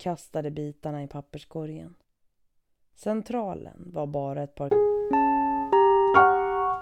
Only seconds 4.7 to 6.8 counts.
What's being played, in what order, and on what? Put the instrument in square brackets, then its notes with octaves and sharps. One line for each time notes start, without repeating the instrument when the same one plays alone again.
[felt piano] G#4
[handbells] C#4 A5
G4 A#5
[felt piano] F#5 C#6 F6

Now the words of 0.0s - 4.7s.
kastade bitarna i papperskorgen. Centralen var bara ett par